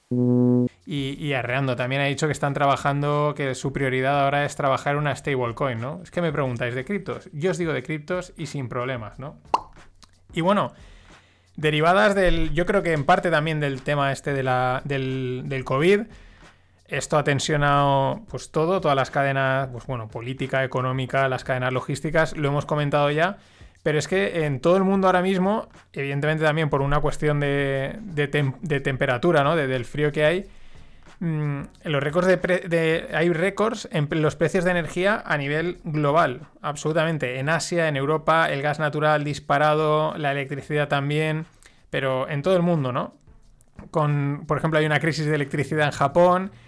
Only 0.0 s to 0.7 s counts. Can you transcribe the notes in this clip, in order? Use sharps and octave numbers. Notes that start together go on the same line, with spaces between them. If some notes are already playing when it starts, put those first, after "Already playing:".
B2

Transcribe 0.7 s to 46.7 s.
y, arreando. También ha dicho que están trabajando, que su prioridad ahora es trabajar una stablecoin, ¿no? Es que me preguntáis de criptos. Yo os digo de criptos y sin problemas, ¿no? Y bueno, derivadas del, yo creo que en parte también del tema este de la, del COVID, esto ha tensionado pues todo, todas las cadenas, pues bueno, política, económica, las cadenas logísticas, lo hemos comentado ya, pero es que en todo el mundo ahora mismo, evidentemente también por una cuestión de, de, tem- de temperatura, ¿no? De- del frío que hay, mm, los récords de- hay récords en los precios de energía a nivel global, absolutamente. En Asia, en Europa, el gas natural disparado, la electricidad también, pero en todo el mundo, ¿no? Con, por ejemplo, hay una crisis de electricidad en Japón,